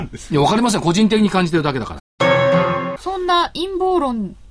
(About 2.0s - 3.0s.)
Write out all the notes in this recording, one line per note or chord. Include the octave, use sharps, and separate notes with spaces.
F2 C3 C4 C#5
F2 C3 F3 C4